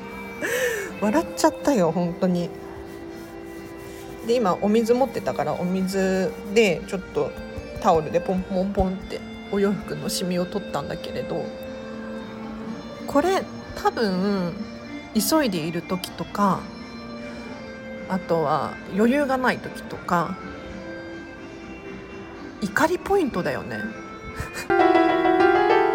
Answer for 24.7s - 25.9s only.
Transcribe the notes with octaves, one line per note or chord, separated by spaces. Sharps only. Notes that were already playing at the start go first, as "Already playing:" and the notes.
Already playing: F4 G4
E4 F#4
E4 F#4
E4 F#4
E4 F#4
F4 G4
F#4 G#4
G4 A4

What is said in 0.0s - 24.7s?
笑っちゃったよ本当に。で今お水持ってたからお水でちょっとタオルでポンポンポンってお洋服のシミを取ったんだけれどこれ多分急いでいる時とかあとは余裕がない時とか怒りポイントだよね。